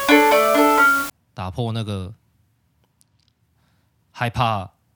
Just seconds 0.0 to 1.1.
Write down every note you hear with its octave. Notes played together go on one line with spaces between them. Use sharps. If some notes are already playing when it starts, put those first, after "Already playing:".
Already playing: C#5
D4 A4
A3 D5
D4 A4
C#4